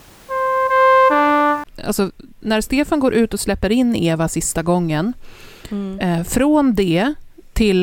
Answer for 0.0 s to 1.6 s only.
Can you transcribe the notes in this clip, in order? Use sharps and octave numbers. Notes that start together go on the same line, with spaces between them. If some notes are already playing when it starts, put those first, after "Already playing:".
C5
C5
D4